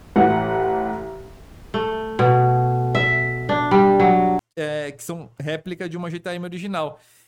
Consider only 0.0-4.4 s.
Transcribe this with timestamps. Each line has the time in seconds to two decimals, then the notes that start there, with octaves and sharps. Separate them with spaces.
0.16 A1 E3 F#5
1.74 A3
2.19 B2
2.95 E5
3.49 D4
3.71 G3
4.00 F#3